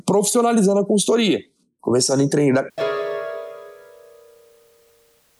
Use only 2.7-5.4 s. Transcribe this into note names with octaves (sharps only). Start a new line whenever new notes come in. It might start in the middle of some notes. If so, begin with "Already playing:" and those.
G#4 A#4 B4 C#5 D5 E5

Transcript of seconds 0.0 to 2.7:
profissionalizando a consultoria. Começando a entregar,